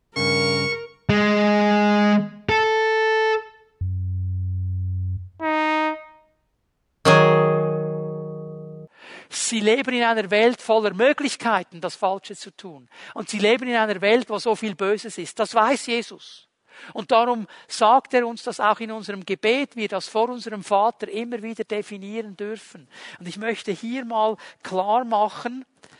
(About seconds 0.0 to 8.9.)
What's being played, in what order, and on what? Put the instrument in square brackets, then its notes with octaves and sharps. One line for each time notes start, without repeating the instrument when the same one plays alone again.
[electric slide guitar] G2 C#3 [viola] A#4 [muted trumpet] C#6
[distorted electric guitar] G#3
A4
[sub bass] F#2
[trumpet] D#4
[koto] D#3 F#3 G#4